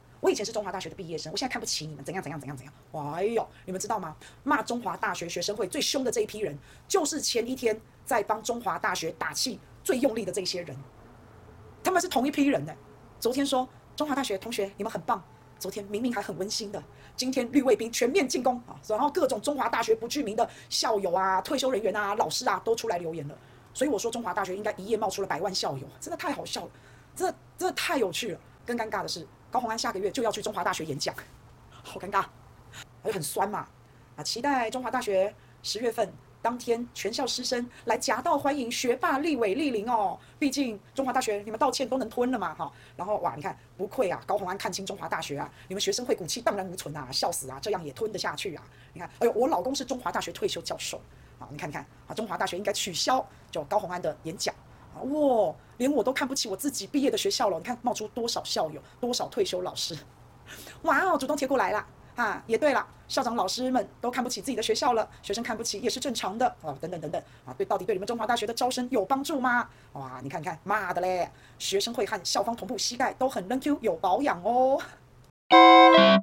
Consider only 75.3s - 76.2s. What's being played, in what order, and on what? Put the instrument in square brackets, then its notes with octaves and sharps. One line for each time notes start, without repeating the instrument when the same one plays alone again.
[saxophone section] E4 C5 [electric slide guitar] F#5
[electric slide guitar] G3 E5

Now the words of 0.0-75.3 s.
我以前是中华大学的毕业生，我现在看不起你们，怎样怎样怎样怎样。哎呦，你们知道吗？骂中华大学学生会最凶的这一批人，就是前一天在帮中华大学打气最用力的这些人，他们是同一批人呢。昨天说中华大学同学你们很棒，昨天明明还很温馨的，今天绿卫兵全面进攻啊，然后各种中华大学不具名的校友啊、退休人员啊、老师啊都出来留言了。所以我说，中华大学应该一夜冒出了百万校友，真的太好笑了，真的真的太有趣了。更尴尬的是，高洪安下个月就要去中华大学演讲，好尴尬，还很酸嘛。啊，期待中华大学十月份当天全校师生来夹道欢迎学霸立伟莅临哦。毕竟中华大学你们道歉都能吞了嘛，哈。然后哇，你看不愧啊，高洪安看清中华大学啊，你们学生会骨气荡然无存啊，笑死啊，这样也吞得下去啊。你看，哎呦，我老公是中华大学退休教授。好，你看你看啊，中华大学应该取消就高虹安的演讲啊！哇，连我都看不起我自己毕业的学校了。你看冒出多少校友，多少退休老师，哇哦，主动贴过来了啊，也对了，校长老师们都看不起自己的学校了，学生看不起也是正常的哦，等等等等啊，对，到底对你们中华大学的招生有帮助吗？哇，你看看，妈的嘞，学生会和校方同步膝盖都很能 Q 有保养哦。